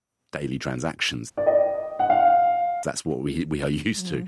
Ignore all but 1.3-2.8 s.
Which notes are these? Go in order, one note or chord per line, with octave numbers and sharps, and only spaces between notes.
D5
D#5
F#5
F5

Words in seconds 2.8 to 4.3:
That's what we we are used mm.